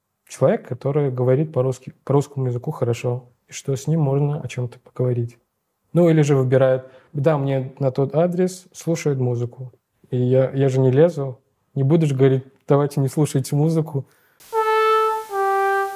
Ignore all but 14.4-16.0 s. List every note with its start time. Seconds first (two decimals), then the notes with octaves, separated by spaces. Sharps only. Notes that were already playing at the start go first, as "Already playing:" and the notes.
14.54 A4
15.32 G4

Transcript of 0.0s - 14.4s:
человек, который говорит по-русски, по русскому языку хорошо, и что с ним можно о чем-то поговорить. Ну или же выбирает, да, мне на тот адрес слушают музыку. И я, я же не лезу, не будешь говорить, давайте не слушайте музыку,